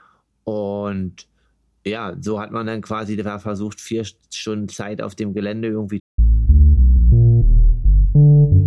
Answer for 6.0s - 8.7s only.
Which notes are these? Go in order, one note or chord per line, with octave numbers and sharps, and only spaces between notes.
A1
D2
B1
A#1
A#2
D#1
G1
D3
F#2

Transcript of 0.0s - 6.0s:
Und ja, so hat man dann quasi da versucht, vier Stunden Zeit auf dem Gelände irgendwie